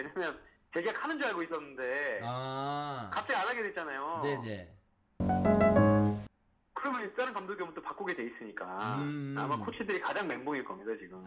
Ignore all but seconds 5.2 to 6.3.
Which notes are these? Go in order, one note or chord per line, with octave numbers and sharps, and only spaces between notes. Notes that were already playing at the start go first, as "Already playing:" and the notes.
Already playing: F#1
F#5
G#3 E5
E5
G#2 C#5